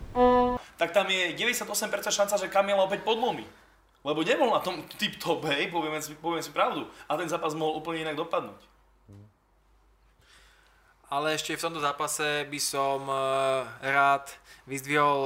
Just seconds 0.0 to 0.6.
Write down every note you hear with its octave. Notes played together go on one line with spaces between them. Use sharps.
B3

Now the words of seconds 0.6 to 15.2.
tak tam je 98% šanca, že Kamila opäť podlomí. Lebo nebol na tom tip top, hej, povieme si, povieme si pravdu. A ten zápas mohol úplne inak dopadnúť. Ale ešte v tomto zápase by som uh, rád vyzdvihol